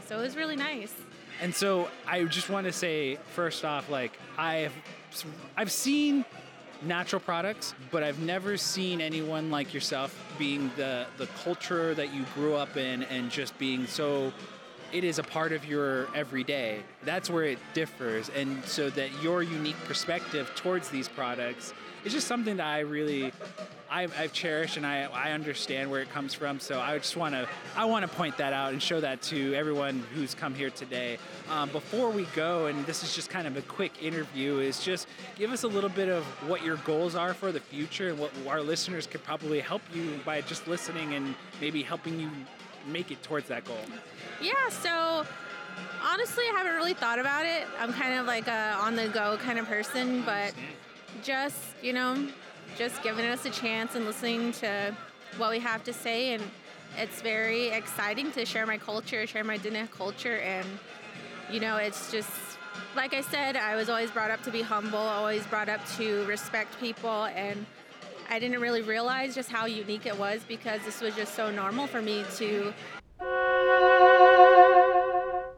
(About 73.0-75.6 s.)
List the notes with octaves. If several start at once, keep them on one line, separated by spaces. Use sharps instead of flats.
F#4 C5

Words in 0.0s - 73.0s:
So it was really nice. And so I just want to say first off, like I've I've seen natural products, but I've never seen anyone like yourself being the the culture that you grew up in and just being so it is a part of your everyday. That's where it differs. And so that your unique perspective towards these products is just something that I really I've, I've cherished and I, I understand where it comes from. So I just want to I want to point that out and show that to everyone who's come here today. Um, before we go, and this is just kind of a quick interview, is just give us a little bit of what your goals are for the future and what our listeners could probably help you by just listening and maybe helping you make it towards that goal. Yeah, so honestly, I haven't really thought about it. I'm kind of like a on the go kind of person, but just, you know, just giving us a chance and listening to what we have to say. And it's very exciting to share my culture, share my Diné culture. And, you know, it's just, like I said, I was always brought up to be humble, always brought up to respect people. And I didn't really realize just how unique it was because this was just so normal for me to